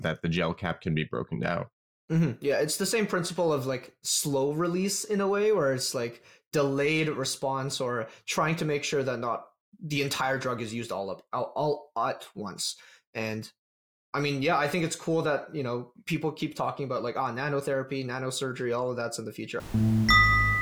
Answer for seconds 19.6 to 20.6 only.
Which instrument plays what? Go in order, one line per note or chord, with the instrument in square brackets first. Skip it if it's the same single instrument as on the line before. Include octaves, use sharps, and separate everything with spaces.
[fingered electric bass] A2
[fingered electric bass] G#1 [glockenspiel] D#6 B6